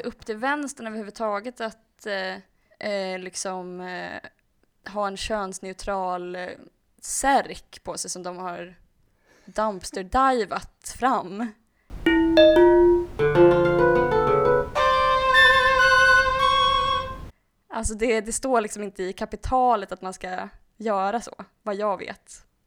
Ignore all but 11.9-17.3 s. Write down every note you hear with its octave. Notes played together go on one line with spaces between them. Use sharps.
E4
D#5
F4
D3
F3
F4
F5
B4
B3
A4
C#3
B4
C5 D5
A6
F#6
C#6